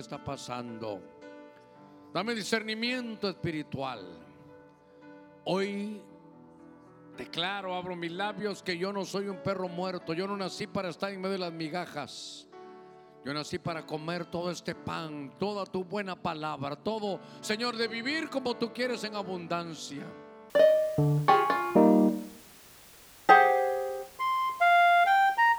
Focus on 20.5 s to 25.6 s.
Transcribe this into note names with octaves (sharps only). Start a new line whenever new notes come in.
D5 D#5
D3
F4 G4 G#4 G#5 C#6
F4
G3 A#3 D#4
G4 G#4 C5 F#5
C6
F5
G5
A#5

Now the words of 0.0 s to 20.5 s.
está pasando. Dame discernimiento espiritual. Hoy declaro, abro mis labios que yo no soy un perro muerto. Yo no nací para estar en medio de las migajas. Yo nací para comer todo este pan, toda tu buena palabra, todo, Señor, de vivir como tú quieres en abundancia.